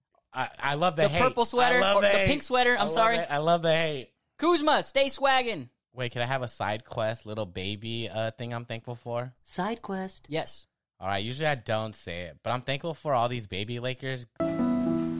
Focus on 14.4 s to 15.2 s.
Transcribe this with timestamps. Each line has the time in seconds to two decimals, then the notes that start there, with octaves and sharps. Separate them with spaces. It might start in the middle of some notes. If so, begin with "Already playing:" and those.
Already playing: E3 C#4 E5
14.59 B3
14.86 E3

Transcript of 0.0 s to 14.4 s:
I, I love the, The hate. purple sweater? I love Or the hate. pink sweater, I'm I sorry. it. I love the hate. Kuzma, stay swagging. Wait, can I have a side quest, little baby uh, thing I'm thankful for? Side quest. Yes. All right, usually I don't say it, but I'm thankful for all these baby Lakers